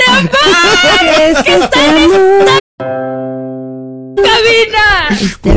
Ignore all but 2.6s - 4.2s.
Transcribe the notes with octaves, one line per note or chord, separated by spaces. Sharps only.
C3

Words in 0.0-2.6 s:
amor? Es que está en esta